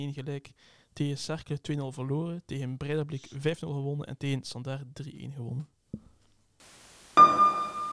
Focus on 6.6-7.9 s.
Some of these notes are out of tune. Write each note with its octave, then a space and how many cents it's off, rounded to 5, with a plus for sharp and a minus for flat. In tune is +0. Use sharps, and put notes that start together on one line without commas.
D6 +35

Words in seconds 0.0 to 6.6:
gelijk, tegen Cercle 2-0 verloren, tegen Breidablik 5-0 gewonnen en tegen Standaard 3-1 gewonnen.